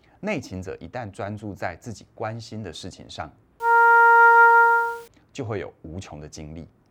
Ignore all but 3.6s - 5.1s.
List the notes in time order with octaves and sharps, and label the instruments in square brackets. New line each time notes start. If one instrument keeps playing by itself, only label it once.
[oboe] A#4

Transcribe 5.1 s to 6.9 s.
就会有无穷的精力。